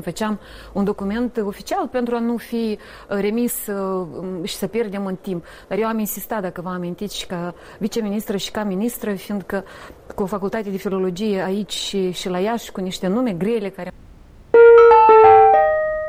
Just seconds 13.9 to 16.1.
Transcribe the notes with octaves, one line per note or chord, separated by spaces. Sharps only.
A#4
E6
A5
A4
G5
D#5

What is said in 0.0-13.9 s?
făceam un document oficial pentru a nu fi uh, remis uh, și să pierdem în timp. Dar eu am insistat, dacă vă amintiți, și ca viceministră și ca ministră, fiindcă cu o facultate de filologie aici și, și la Iași, cu niște nume grele care